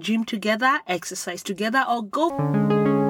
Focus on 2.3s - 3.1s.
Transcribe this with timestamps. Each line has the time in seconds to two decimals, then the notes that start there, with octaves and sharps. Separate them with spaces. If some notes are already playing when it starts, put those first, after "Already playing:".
Already playing: C#4
2.39 D3
2.54 G#3
2.70 G#4
2.86 C#4